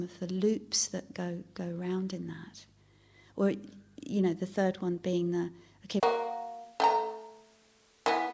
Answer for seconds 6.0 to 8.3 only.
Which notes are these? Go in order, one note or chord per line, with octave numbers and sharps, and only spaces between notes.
A#3 F#4
A3 G5 A#5
E3 B3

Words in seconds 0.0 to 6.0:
of the loops that go go round in that. Or you know, the third one being the okay,